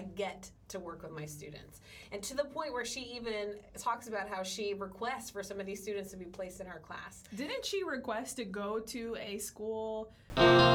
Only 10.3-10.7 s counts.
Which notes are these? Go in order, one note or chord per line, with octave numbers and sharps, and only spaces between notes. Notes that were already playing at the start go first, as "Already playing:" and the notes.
C3 F3 A#3
F4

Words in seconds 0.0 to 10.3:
get to work with my students. And to the point where she even talks about how she requests for some of these students to be placed in her class. Didn't she request to go to a school